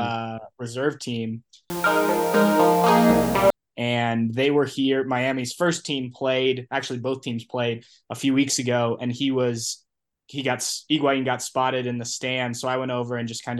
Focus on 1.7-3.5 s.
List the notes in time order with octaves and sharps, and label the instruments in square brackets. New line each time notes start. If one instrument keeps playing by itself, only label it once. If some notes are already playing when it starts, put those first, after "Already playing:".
Already playing: [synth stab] F3
G#3 D#4 A#4
F3
G#3 D#4 A#4
F3
A#3 D#4 G#4
C2
A#2 G3